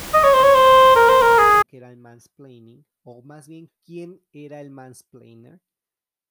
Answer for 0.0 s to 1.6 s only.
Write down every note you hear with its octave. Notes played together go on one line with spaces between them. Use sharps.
D#5
C#5
C5
C#5
C5
A#4
C5
A#4
G#4